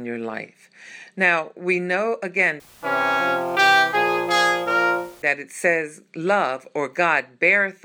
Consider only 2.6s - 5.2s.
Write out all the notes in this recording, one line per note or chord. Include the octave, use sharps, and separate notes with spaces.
C3 E3 C#4
C3 F3
C3 E3 G4
A#2 F3 G#4
A#2 F3 G#4
A#2 F3 A#4